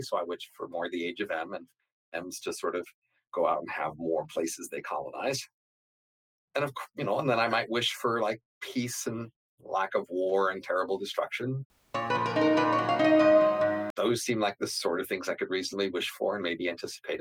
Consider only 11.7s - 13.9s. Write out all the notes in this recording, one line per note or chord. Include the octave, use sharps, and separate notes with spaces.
A#2 C#5
B4
F3
A#4
D#4
A#4
A#2 B4
C#5
F#3
F5
D#4
D#5
G#2 D#5
F#3
G#2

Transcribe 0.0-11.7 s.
So I wish for more the age of Em and ems to sort of go out and have more places they colonize. And of you know, and then I might wish for like peace and lack of war and terrible destruction.